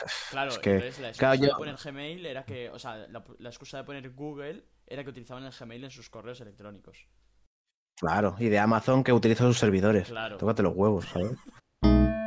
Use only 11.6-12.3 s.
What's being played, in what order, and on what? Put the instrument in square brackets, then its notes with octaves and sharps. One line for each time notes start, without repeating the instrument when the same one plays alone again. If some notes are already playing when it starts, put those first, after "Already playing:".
[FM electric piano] B1 B2 G#3 D#4 [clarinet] A3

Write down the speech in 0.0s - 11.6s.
Claro, es que, entonces la excusa claro, yo- de poner Gmail era que. O sea, la, la excusa de poner Google era que utilizaban el Gmail en sus correos electrónicos. Claro, y de Amazon que utiliza sus servidores. Claro. Tócate los huevos, ¿sabes?